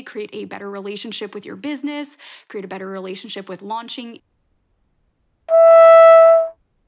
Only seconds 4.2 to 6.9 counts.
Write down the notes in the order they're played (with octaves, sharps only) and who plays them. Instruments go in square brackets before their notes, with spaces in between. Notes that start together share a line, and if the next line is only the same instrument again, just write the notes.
[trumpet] E5